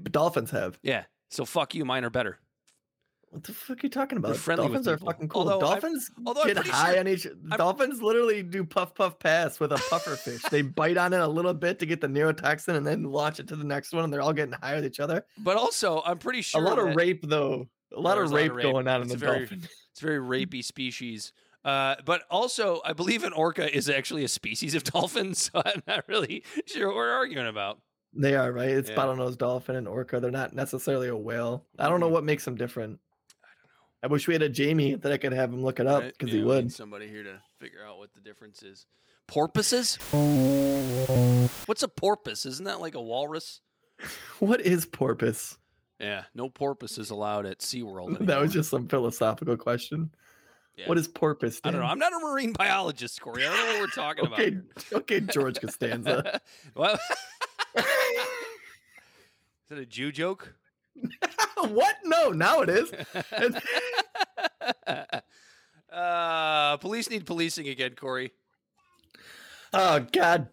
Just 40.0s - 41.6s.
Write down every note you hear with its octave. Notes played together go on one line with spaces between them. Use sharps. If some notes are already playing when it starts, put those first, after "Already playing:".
D3
C3
C#3
C3
B2
C3
C3
B2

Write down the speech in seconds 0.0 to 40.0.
but dolphins have. Yeah. So fuck you, mine are better. What the fuck are you talking about? Friendly dolphins are fucking cool. Although I'm- dolphins although I'm get high sure- on each. dolphins literally do puff puff pass with a puffer fish. They bite on it a little bit to get the neurotoxin and then launch it to the next one, and they're all getting high with each other. But also, I'm pretty sure a lot of rape though. A lot There's of rape going on in the very, dolphin. It's a very rapey species. Uh, but also, I believe an orca is actually a species of dolphin, so I'm not really sure what we're arguing about. They are right. It's Yeah. bottlenose dolphin and orca. They're not necessarily a whale. I don't know what makes them different. I don't know. I wish we had a Jamie that I could have him look it up because Yeah, he would. need somebody here to figure out what the difference is. Porpoises?